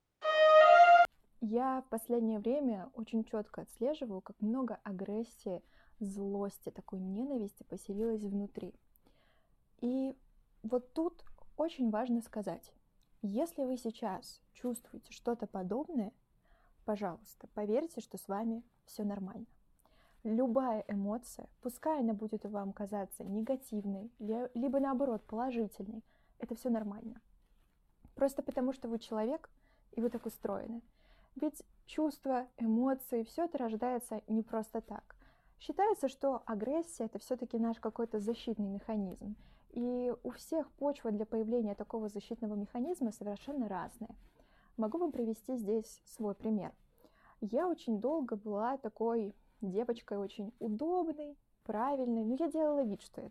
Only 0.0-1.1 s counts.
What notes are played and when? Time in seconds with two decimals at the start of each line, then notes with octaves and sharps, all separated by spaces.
0.23 D#5
0.60 F5